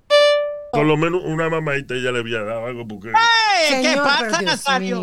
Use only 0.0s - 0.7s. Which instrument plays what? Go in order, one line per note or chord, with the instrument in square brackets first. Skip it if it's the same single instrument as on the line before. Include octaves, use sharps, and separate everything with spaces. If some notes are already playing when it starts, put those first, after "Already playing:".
[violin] D5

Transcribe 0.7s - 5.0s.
Por lo menos una mamadita ella le había dado algo porque... Ey, ¿Qué pasa, Nazario?